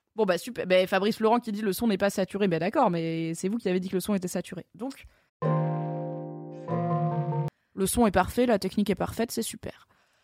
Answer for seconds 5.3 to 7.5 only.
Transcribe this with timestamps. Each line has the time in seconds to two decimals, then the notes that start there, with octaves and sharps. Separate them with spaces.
5.42 D#3 F3 A#3 D4 G4 C5
6.68 A#2 E3 F3 A#3
6.90 D#3
7.11 D3
7.32 D3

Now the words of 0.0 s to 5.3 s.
Bon bah super. Bah, Fabrice Laurent qui dit le son n'est pas saturé, bah d'accord, mais c'est vous qui avez dit que le son était saturé. Donc